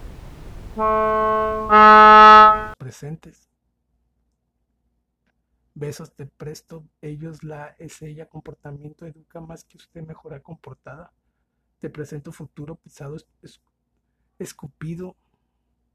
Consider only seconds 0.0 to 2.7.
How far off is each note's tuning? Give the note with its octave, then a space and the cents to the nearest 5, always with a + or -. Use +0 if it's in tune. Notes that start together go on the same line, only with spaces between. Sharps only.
A3 -20
A3 -45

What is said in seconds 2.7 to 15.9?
presentes Besos te presto, ellos la es ella, comportamiento educa más que usted mejora comportada. Te presento futuro pisado, escupido,